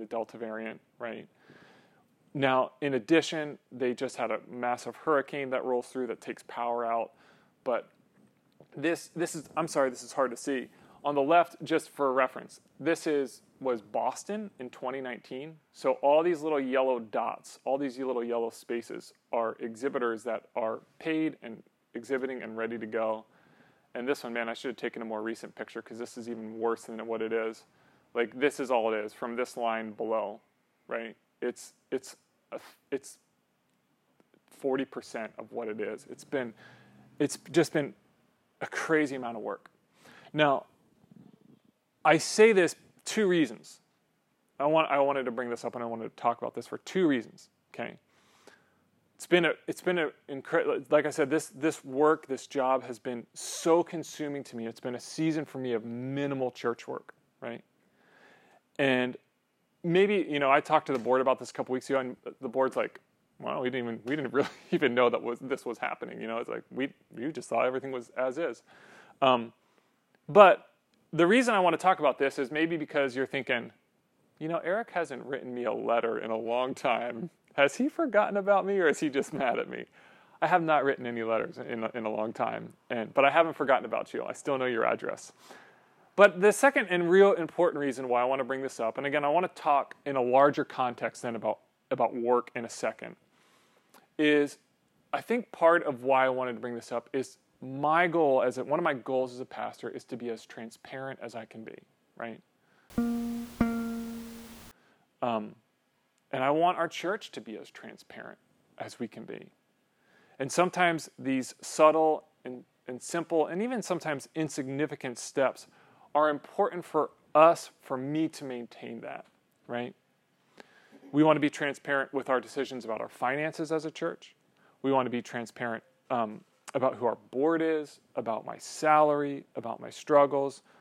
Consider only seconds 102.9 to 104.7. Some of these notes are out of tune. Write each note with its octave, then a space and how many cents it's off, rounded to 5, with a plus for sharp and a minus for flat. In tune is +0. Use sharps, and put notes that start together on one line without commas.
A#3 +15
A#3 -20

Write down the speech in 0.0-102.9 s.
Delta variant, right? Now, in addition, they just had a massive hurricane that rolls through that takes power out. But this this is I'm sorry, this is hard to see. On the left, just for reference, this is was Boston in 2019. So all these little yellow dots, all these little yellow spaces are exhibitors that are paid and exhibiting and ready to go. And this one, man, I should have taken a more recent picture because this is even worse than what it is. Like this is all it is from this line below, right? It's it's it's 40% of what it is. It's been it's just been a crazy amount of work. Now, I say this two reasons. I want I wanted to bring this up and I wanted to talk about this for two reasons. Okay. It's been a it's been a incredible like I said this this work this job has been so consuming to me. It's been a season for me of minimal church work, right? And maybe you know I talked to the board about this a couple weeks ago and the board's like well, we didn't even we didn't really even know that was this was happening. You know, it's like we we just thought everything was as is. Um, but the reason I want to talk about this is maybe because you're thinking, you know, Eric hasn't written me a letter in a long time. Has he forgotten about me, or is he just mad at me? I have not written any letters in in a long time, and but I haven't forgotten about you. I still know your address. But the second and real important reason why I want to bring this up, and again, I want to talk in a larger context than about about work in a second, is I think part of why I wanted to bring this up is my goal as a, one of my goals as a pastor is to be as transparent as I can be, right?